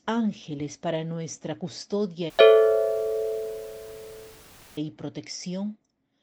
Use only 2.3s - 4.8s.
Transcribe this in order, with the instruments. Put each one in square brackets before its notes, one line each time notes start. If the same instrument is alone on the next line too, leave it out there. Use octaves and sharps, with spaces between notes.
[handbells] A4 C5 C#5 E5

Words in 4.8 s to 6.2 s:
y protección,